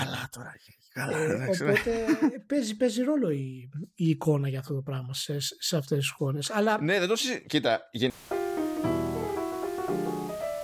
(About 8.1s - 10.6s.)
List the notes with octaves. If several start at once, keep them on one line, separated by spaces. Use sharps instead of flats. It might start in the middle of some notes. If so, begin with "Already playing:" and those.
F4 G4
D#4 F4
D#4
E2 B2 G3 E4
A4
G#4
G4
E4 F#4
F#4
F4 G4
F#4
D3 F3 G#3 F4 G4
F#4 G#4
D#5
D5 E5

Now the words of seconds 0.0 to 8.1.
Καλά τώρα. Καλά, ε, οπότε παίζει, παίζει ρόλο η, η εικόνα για αυτό το πράγμα σε, σε αυτές τις χώρες. Αλλά... Ναι, δεν το Κοίτα,